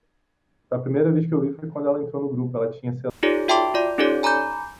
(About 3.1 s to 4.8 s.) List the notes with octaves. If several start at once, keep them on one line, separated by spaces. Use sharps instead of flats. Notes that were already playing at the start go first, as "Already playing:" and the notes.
D#4 F4 G4 A4 C#5 D5
F#4 E5 G5 A5 C6 D6
F4 D5 C6
C#4 D#4 G4 A4 C#5 D5
G#5 A#5 B5 D6 G6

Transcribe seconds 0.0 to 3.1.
A primeira vez que eu vi foi quando ela entrou no grupo, ela tinha, sei